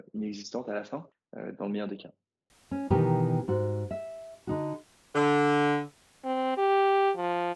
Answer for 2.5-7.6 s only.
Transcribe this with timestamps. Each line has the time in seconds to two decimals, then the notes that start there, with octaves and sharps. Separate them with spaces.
2.71 C#4
2.90 B2 D#3 E3 B3 G4 A#4
3.48 G#2 F#4
3.91 E5
4.47 D3 D#4 F#4
5.14 D3
6.25 C4
6.57 G4
7.16 F3